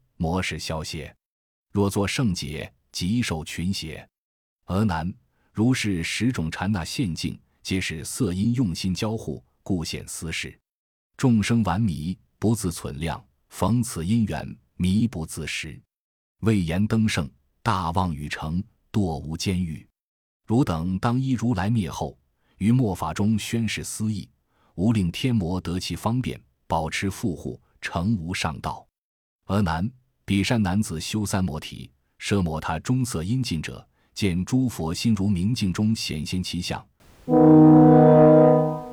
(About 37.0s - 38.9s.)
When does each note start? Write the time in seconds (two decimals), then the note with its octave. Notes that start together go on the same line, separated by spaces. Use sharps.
37.29 D#3 B3